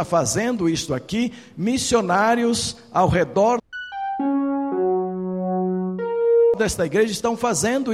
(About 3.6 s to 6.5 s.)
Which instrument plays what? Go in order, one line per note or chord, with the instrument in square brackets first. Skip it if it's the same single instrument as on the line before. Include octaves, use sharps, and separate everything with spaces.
[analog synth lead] F#6
G5
C#4
F#3
A#4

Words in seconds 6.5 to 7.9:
desta igreja estão fazendo